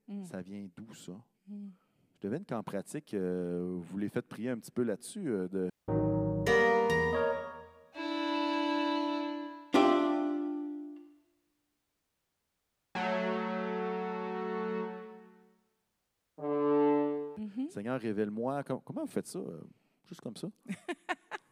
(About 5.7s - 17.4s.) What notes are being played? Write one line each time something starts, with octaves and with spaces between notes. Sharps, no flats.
A1 D#3 F#3
G3 A#3 B3 A#4
E2 A#5
A#4 C#5 D#5
D4 E4
D4 F4 G4 D5 E5
F#3 A3
D3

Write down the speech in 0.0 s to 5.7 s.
Mm. Ça vient d'où ça? Mm. Je devine qu'en pratique, euh, vous les faites prier un petit peu là-dessus, euh, de